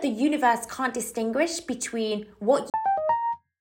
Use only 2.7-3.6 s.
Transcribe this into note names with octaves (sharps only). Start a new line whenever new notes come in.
A5
G5
D#5
A#5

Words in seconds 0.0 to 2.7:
the universe can't distinguish between what